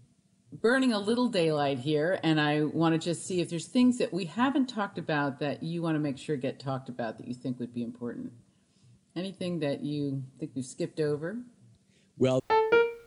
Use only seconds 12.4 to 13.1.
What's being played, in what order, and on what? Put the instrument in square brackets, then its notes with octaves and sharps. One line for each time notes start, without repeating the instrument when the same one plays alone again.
[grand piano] A4
A#4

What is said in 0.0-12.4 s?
burning a little daylight here, and I want to just see if there's things that we haven't talked about that you want to make sure get talked about that you think would be important. Anything that you think we've skipped over? Well,